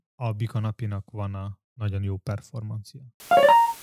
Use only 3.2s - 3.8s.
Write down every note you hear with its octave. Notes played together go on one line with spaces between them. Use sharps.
F5
C#5
D5
A#5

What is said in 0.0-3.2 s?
a Beacon API-nak van a nagyon jó performancia.